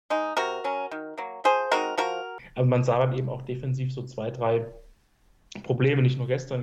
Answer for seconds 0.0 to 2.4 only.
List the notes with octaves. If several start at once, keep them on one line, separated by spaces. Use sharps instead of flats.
G#3 D#4
C3 F#4 A#4
F#3 C#4
D#3
F#3 A#3
F3 G#4 C5
G#3 C4 D#4 F#4 A#4
F3 F#4 A#4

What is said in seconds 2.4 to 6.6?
Aber man sah dann eben auch defensiv so zwei, drei Probleme, nicht nur gestern.